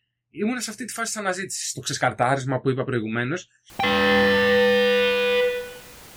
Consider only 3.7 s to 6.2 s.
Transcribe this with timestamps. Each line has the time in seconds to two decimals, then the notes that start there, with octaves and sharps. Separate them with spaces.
3.80 B4 G5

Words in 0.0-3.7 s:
Ήμουν σε αυτή τη φάση της αναζήτησης, στο ξεσκαρτάρισμα που είπα προηγουμένως,